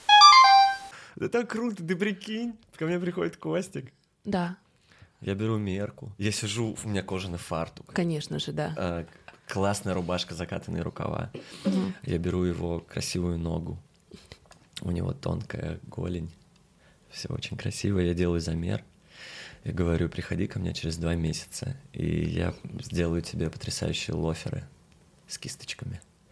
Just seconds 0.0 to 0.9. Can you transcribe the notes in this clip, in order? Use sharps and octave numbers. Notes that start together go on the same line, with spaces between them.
G#5
D6
C6
G5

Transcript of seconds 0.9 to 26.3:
Это так круто, ты прикинь. Ко мне приходит Костик. Да. Я беру мерку. Я сижу, у меня кожаный фартук. Конечно же, да. А, классная рубашка, закатанные рукава. Я беру его красивую ногу. У него тонкая голень. Все очень красиво. Я делаю замер. Я говорю, приходи ко мне через два месяца, и я сделаю тебе потрясающие лоферы с кисточками.